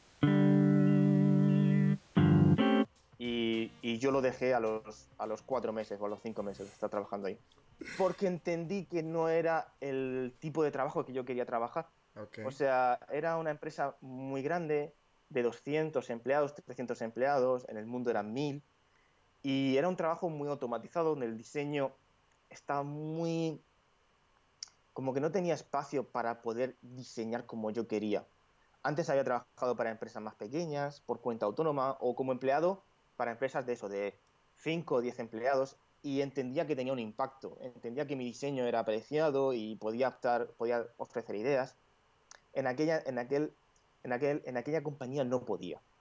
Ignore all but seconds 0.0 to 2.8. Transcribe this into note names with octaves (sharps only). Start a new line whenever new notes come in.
D3 G3
E2 G2 D3 F3
A3 C4 C#4 F#4 G4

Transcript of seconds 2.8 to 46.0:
y, y, yo lo dejé a los, a los cuatro meses o a los cinco meses de estar trabajando ahí. Porque entendí que no era el tipo de trabajo que yo quería trabajar. O sea, era una empresa muy grande, de 200 empleados, 300 empleados, en el mundo eran 1000, y era un trabajo muy automatizado, donde el diseño estaba muy... como que no tenía espacio para poder diseñar como yo quería. Antes había trabajado para empresas más pequeñas, por cuenta autónoma, o como empleado para empresas de eso, de 5 o 10 empleados, y entendía que tenía un impacto, entendía que mi diseño era apreciado y podía, optar, podía ofrecer ideas. En, aquella, en aquel en, aquel, en aquella compañía no podía,